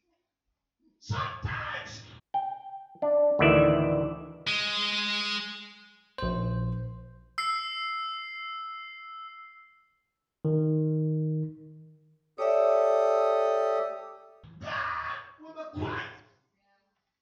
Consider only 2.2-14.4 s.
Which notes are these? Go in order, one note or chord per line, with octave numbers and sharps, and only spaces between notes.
G5
D4
D2 A2 D#3 E3 D5 E5
G#3
A#1 C5
E6 C7
D#3
G4 A4 C#5 D5 E5 D#6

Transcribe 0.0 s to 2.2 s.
Sometimes